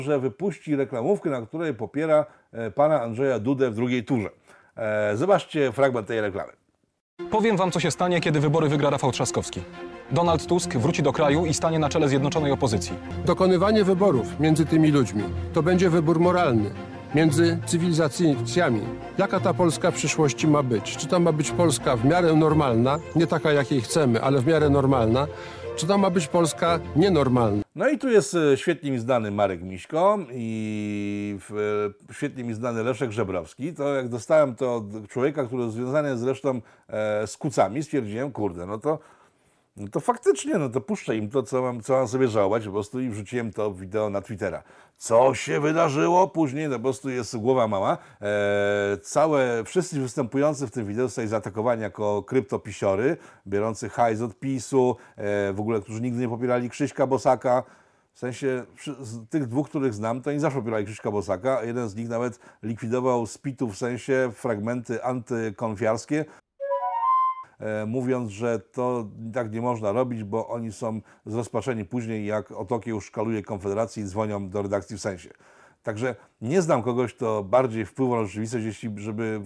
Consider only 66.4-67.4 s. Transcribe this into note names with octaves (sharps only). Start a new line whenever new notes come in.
C#5
B5
F#5
A#5
C6